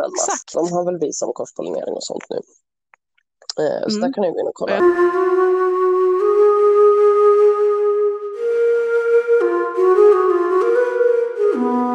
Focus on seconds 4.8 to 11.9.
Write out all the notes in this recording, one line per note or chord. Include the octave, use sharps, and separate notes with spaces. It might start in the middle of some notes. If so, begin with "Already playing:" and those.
Already playing: F4
F#4
G#4
A#4
F4
F#4
G#4
F#4
F4
F#4
A#4
B4
A#4
G#4
B3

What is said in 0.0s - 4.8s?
en. Exakt. De har väl visat om korspollinering och sånt nu. Eh, så Mm. där kan ni gå in och Och jag kolla. är